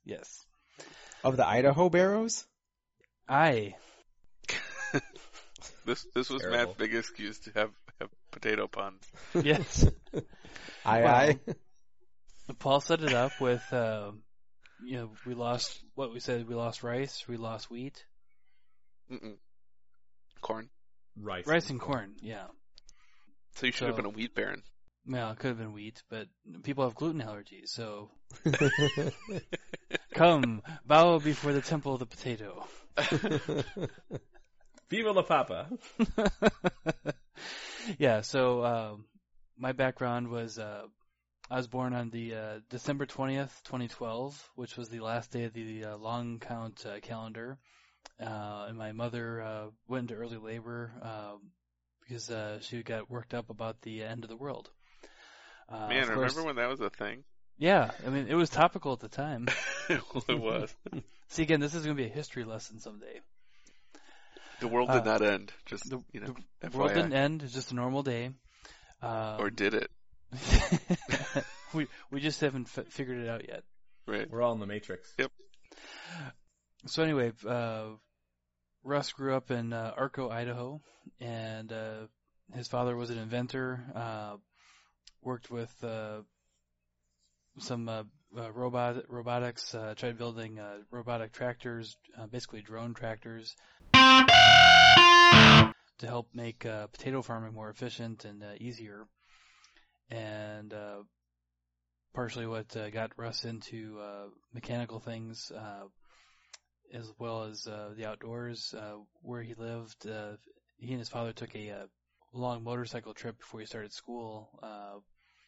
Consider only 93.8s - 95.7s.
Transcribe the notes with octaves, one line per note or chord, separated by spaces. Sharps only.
C4
F5 F#5
F4
D2 A2